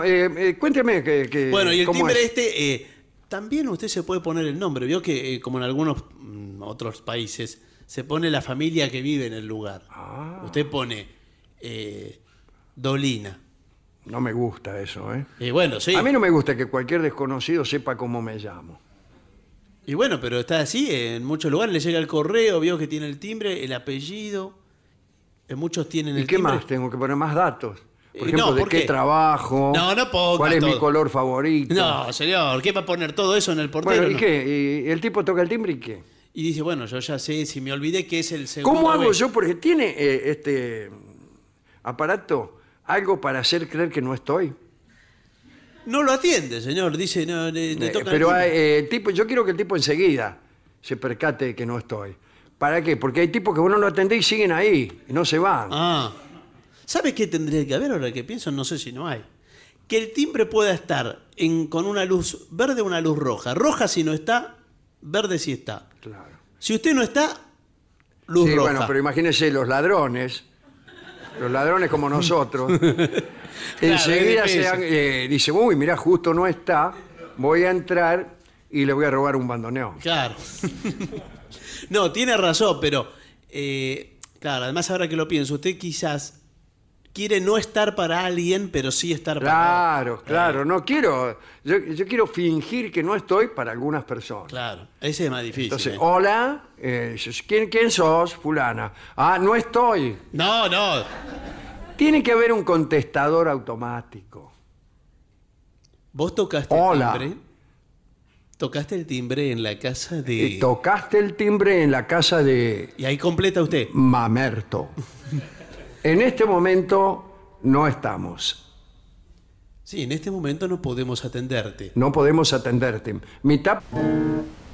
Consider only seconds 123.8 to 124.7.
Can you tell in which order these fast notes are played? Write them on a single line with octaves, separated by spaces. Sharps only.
B2 D#3 D3 A#3